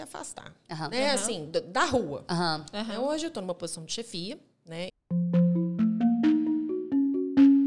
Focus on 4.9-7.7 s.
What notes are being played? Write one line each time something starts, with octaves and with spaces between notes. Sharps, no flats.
F3
F3
E4
A3
A#3
D#4
D#4
F#4
C#4
F#4
C#4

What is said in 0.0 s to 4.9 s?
afastar. Aham. Né? Aham. Assim, da, rua. Né, Hoje eu estou numa posição de chefia, né?